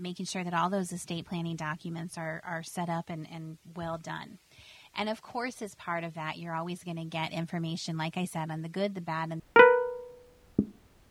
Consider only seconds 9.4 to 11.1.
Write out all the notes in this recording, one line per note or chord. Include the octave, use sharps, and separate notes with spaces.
A#4 B4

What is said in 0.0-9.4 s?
making sure that all those estate planning documents are, are set up and, and well done. And of course, as part of that, you're always going to get information, like I said, on the good, the bad, and